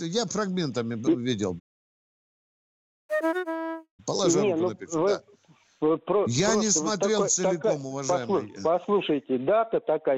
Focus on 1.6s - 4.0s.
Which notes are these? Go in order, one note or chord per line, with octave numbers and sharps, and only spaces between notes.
D#5
E4
F#4
E4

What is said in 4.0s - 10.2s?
Положил не, ну, вы, да. вы, про, Я не смотрел такой, целиком, такая, уважаемый. Послушайте, дата такая